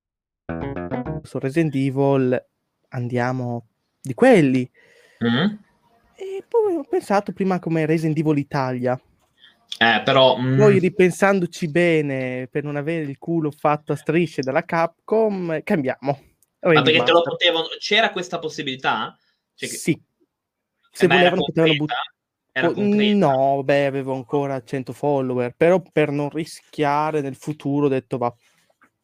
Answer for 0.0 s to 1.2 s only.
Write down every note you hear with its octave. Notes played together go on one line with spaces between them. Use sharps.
E2
A#1 C#3
F2
C3 A3 B3
C#2 D#3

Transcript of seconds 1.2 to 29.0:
sono Resident Evil, andiamo di quelli. mm. E poi ho pensato prima come Resident Evil Italia. Eh, però... mm, Poi ripensandoci bene, per non avere il culo fatto a strisce dalla Capcom, cambiamo. ma perché te lo potevano... C'era questa possibilità? Cioè che- Sì. eh, Se volevano potevano buttare... No, beh, avevo ancora 100 follower, però per non rischiare nel futuro ho detto va,